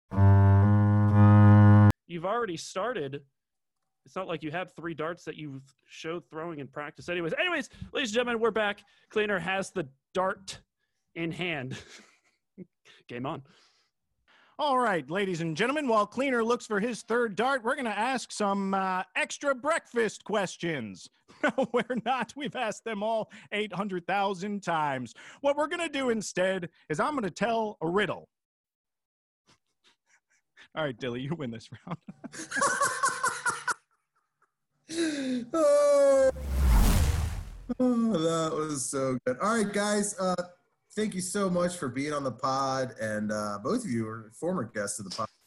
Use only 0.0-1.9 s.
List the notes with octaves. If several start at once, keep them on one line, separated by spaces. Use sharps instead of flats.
G2
G#2
G#2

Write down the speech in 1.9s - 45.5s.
You've already started. It's not like you have three darts that you showed throwing in practice. Anyways, anyways, ladies and gentlemen, we're back. Cleaner has the dart in hand. Game on. All right, ladies and gentlemen, while Cleaner looks for his third dart, we're going to ask some uh, extra breakfast questions. No, we're not. We've asked them all 800,000 times. What we're going to do instead is I'm going to tell a riddle. All right, Dilly, you win this round. oh. That was so good. All right, guys. Uh, thank you so much for being on the pod. And uh, both of you are former guests of the pod.